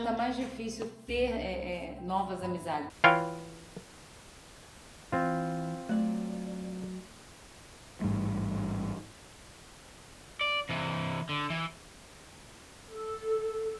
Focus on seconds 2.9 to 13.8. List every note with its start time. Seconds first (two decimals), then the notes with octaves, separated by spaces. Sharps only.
3.04 E3 F4 C#5 F5 G5
5.12 E3 C4 F4
5.89 F#3 A3 D5
8.01 A1 G#2 G3 A3
10.41 D5
10.69 C3 E3
11.29 D3
11.50 E3
12.95 A4